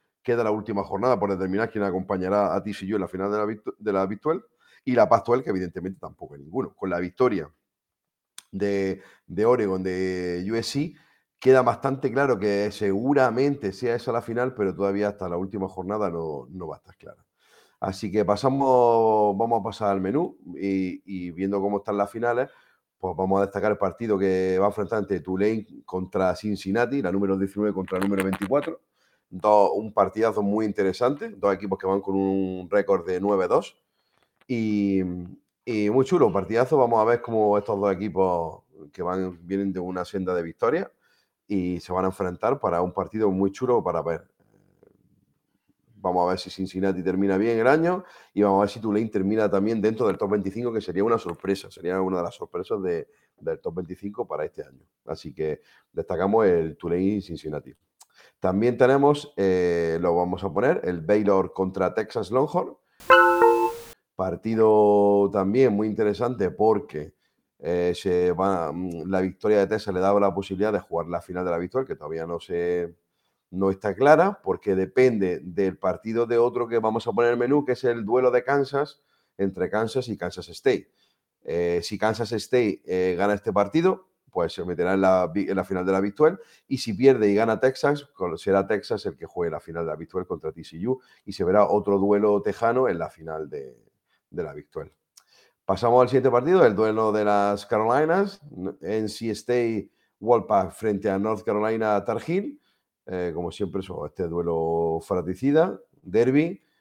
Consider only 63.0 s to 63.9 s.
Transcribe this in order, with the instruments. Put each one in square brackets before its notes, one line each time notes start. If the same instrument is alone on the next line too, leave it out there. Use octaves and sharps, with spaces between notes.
[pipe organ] F4 A5 [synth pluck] C5 E6 F#6
[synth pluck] A#4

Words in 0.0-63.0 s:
Queda la última jornada por determinar quién acompañará a TCU en la final de la, de la Big 12. Y la Pac-12, que evidentemente tampoco hay ninguno. Con la victoria de, de Oregon, de USC, queda bastante claro que seguramente sea esa la final, pero todavía hasta la última jornada no, no va a estar clara. Así que pasamos, vamos a pasar al menú y, y viendo cómo están las finales, pues vamos a destacar el partido que va a enfrentar entre Tulane contra Cincinnati, la número 19 contra la número 24. Dos- un partidazo muy interesante, dos equipos que van con un récord de 9-2. Y, y muy chulo, partidazo. Vamos a ver cómo estos dos equipos que van, vienen de una senda de victoria y se van a enfrentar para un partido muy chulo para ver. Vamos a ver si Cincinnati termina bien el año y vamos a ver si Tulane termina también dentro del top 25, que sería una sorpresa, sería una de las sorpresas de- del top 25 para este año. Así que destacamos el Tulane y Cincinnati. También tenemos, eh, lo vamos a poner, el Baylor contra Texas Longhorn.